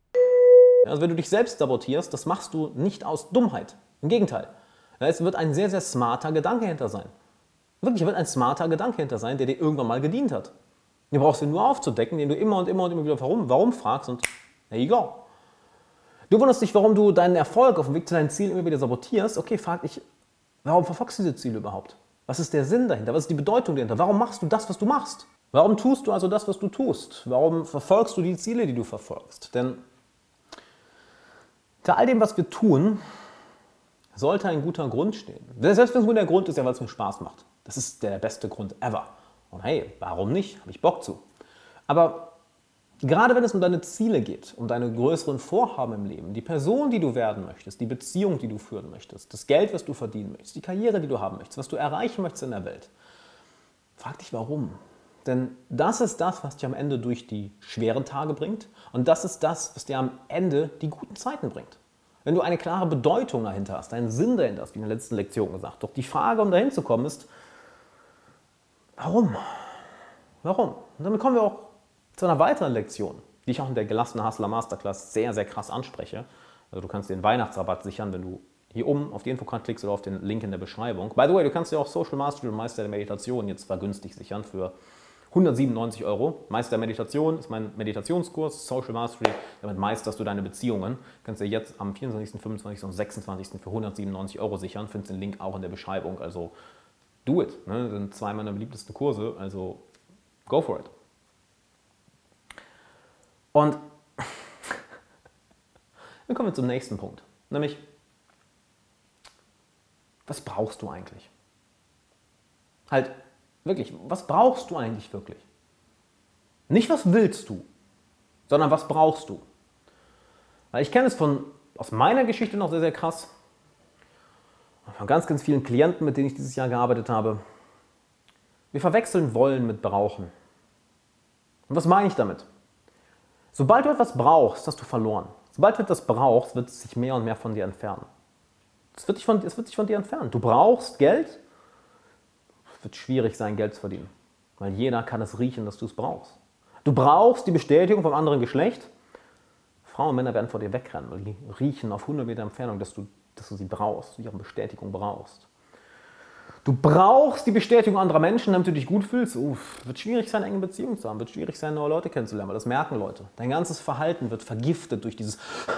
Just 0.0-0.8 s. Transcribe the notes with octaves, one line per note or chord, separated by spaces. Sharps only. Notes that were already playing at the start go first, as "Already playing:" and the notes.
B4